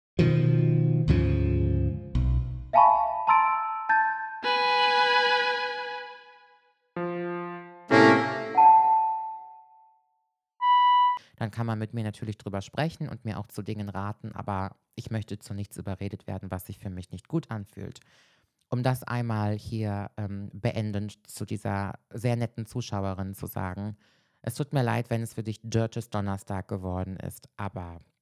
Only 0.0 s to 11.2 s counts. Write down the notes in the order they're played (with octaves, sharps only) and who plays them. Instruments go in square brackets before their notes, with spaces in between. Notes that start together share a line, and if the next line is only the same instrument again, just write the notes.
[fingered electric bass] B2 D#3 F3
D2 G#2 C#3 F3
B1
[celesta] E5 F5 G#5 A5 B5 C#6
A5
A5 A#5 C6 E6 A6 D7
A5 G6 A6
[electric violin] B4 G#5
[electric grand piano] F3
[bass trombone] A2 [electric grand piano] C3 [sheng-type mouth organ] A3 C#4 [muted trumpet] A#3
[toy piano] F#5 A5
[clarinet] B5